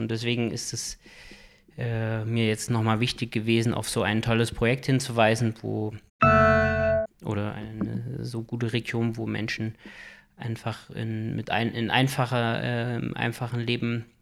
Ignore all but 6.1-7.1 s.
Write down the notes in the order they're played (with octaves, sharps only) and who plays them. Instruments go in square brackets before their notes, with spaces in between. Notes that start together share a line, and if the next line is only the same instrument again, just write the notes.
[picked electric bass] F1 C#3 A#3 [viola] A3 F#5 [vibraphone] E5 [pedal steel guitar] E6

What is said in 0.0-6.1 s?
Und deswegen ist es äh, mir jetzt nochmal wichtig gewesen, auf so ein tolles Projekt hinzuweisen, wo